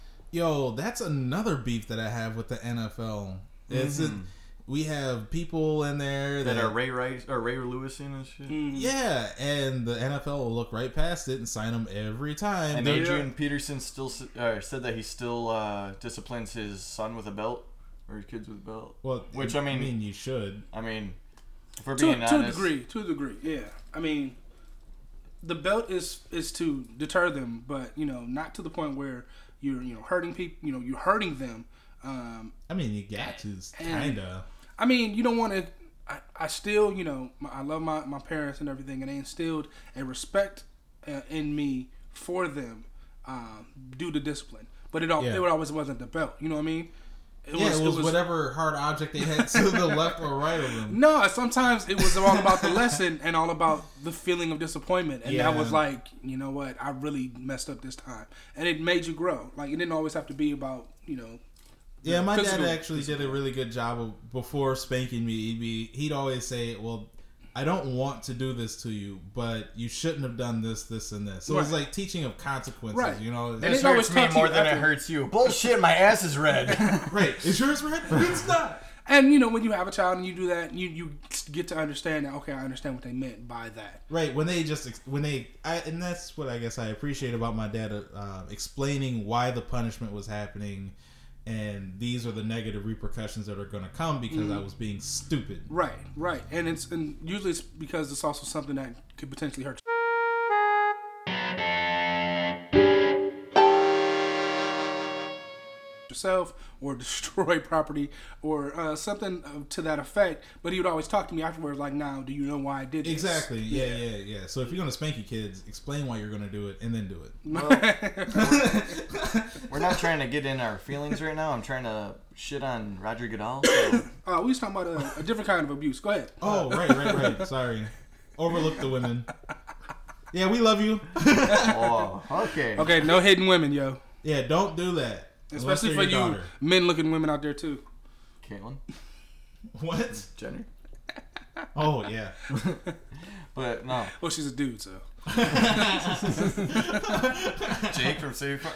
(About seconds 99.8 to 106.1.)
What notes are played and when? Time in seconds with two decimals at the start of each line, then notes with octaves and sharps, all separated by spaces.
99.87 A#4
100.49 G#4
101.27 F#3 B3
101.58 F2 A4
102.73 E3 C#4 D4 G4 G#4
103.56 D#3 G3 F4 G4 A4 C#5 G5 A5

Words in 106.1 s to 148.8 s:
yourself or destroy property or uh, something uh, to that effect. But he would always talk to me afterwards, like, "Now, do you know why I did this?" Exactly. Yeah, yeah, yeah. So if you're gonna spank your kids, explain why you're gonna do it, and then do it. We're not trying to get in our feelings right now. I'm trying to shit on Roger Goodell. So Uh, we was talking about a, a different kind of abuse. Go ahead. Oh, right, right, right. Sorry, overlook the women. Yeah, we love you. oh, okay. Okay, no hidden women, yo. Yeah, don't do that. Especially for your you daughter. men-looking women out there too. Caitlyn What? Jenner. Oh yeah. But no, Well, she's a dude, so. Jake from State Farm.